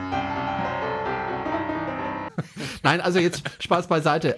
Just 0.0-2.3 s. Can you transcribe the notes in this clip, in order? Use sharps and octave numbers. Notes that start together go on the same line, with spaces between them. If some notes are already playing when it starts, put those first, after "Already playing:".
Already playing: F#2
C2 G5
A5
C2
G5
F#3
C5
C2 A4
C2 G4
C2 F#4
D#4
G2 E4
D#4
E3
C4
G2
C4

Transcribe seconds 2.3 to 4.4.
Nein, also jetzt Spaß beiseite.